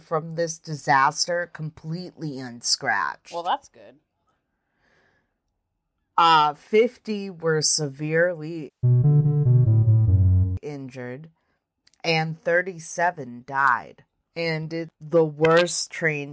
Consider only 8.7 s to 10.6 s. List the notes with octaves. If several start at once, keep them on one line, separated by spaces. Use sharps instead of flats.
B2
D3
D3
B2
A2
A2
F#2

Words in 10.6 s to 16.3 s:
injured and 37 died. And it's the worst train